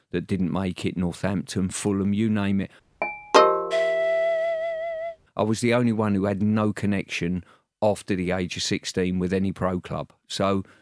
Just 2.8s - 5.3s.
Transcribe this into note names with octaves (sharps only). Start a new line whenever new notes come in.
G#5
F3 G4 A#4 D#5
E5